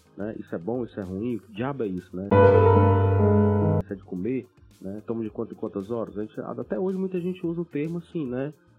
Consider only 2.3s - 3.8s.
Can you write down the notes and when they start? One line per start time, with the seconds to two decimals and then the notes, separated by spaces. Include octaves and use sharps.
2.31 G2 B4
2.43 A#4
2.54 A4
2.65 A#4
2.75 G2
3.19 G#3
3.62 D#3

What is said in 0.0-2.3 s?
né? Isso é bom, isso é ruim, que diabo é isso, né?